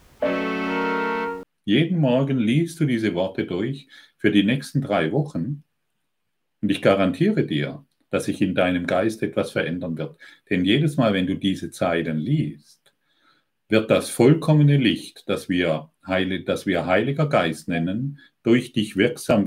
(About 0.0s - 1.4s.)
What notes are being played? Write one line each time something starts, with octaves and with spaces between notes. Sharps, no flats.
F#3 A3 C#4 A4 B4 D5 D#5
A#4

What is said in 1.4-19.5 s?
Jeden Morgen liest du diese Worte durch für die nächsten drei Wochen. Und ich garantiere dir, dass sich in deinem Geist etwas verändern wird. Denn jedes Mal, wenn du diese Zeilen liest, wird das vollkommene Licht, das wir, Heil das wir Heiliger Geist nennen, durch dich wirksam